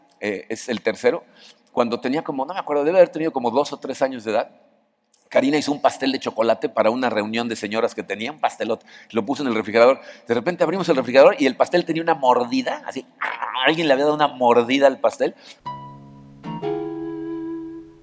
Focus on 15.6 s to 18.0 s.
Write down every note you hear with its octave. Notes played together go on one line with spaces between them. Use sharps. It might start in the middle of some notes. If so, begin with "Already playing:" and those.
C#2 B5
D3 E3 A3 A#5
D3 E4 F4 G#4 F5 G5 G#5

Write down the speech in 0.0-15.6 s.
eh, es el tercero, cuando tenía como, no me acuerdo, debe haber tenido como dos o tres años de edad, Karina hizo un pastel de chocolate para una reunión de señoras que tenían pastelote. Lo puso en el refrigerador. De repente abrimos el refrigerador y el pastel tenía una mordida, así. ¡ah! Alguien le había dado una mordida al pastel.